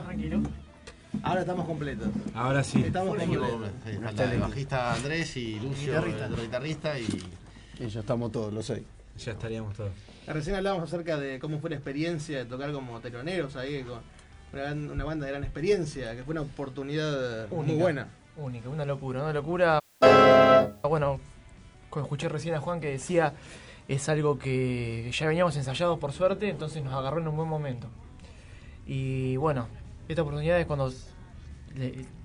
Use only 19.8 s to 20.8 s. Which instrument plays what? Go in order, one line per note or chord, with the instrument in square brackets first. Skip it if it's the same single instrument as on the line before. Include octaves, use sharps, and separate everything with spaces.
[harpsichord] D2 G#2 C#3 [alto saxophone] C4 [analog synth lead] E5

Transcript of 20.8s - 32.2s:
Bueno, escuché recién a Juan que decía es algo que ya veníamos ensayados por suerte, entonces nos agarró en un buen momento. Y bueno, estas oportunidades cuando le-